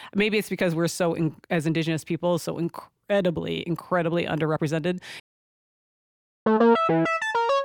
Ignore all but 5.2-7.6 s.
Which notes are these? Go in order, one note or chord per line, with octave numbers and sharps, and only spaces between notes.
A3
A#3
E5
E3
E5
A5
A#4
C#5